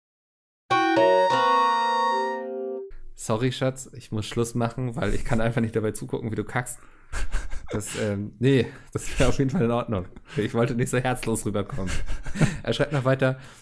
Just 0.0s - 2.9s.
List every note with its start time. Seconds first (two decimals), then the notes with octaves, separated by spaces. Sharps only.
0.71 E4 F#4 G5
0.96 F#3 F#4 A#4 E5 A#5
1.30 A#3 C4 B4 C#6
2.11 G4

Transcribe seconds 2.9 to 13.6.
sorry, Schatz, ich muss Schluss machen, weil ich kann einfach nicht dabei zugucken, wie du kackst. Das, ähm, nee, das wäre auf jeden Fall in Ordnung. Ich wollte nicht so herzlos rüberkommen. Er schreibt noch weiter,